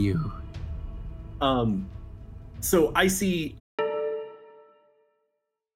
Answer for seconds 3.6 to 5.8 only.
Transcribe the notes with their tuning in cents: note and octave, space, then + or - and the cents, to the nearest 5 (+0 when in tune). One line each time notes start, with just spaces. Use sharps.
A4 +0 D5 +15 A#5 +0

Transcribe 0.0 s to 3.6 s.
you. Um, so I see